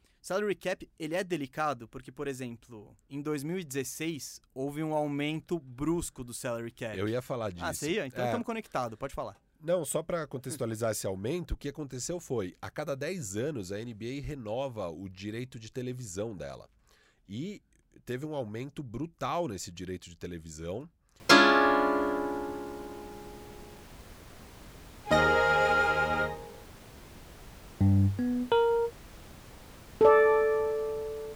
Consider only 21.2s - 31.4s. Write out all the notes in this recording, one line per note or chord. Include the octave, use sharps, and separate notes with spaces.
G#3 C#4 D4 E4 F4
D#2 G#4 A#4 C5 D#5 F6 A#6
G2
B3
A#4
A4 D5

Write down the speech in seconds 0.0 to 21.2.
Salary cap, ele é delicado porque, por exemplo, em 2016 houve um aumento brusco do salary cap. Eu ia falar disso. Ah, você ia? Então é. estamos conectados, pode falar. Não, só para contextualizar esse aumento, o que aconteceu foi, a cada 10 anos a NBA renova o direito de televisão dela. E teve um aumento brutal nesse direito de televisão.